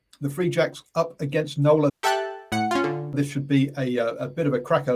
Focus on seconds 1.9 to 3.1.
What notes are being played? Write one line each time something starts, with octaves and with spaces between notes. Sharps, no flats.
G4 A4 E5 G5 A5 F#6
A2 F#5 C#7
C#4 F4
D3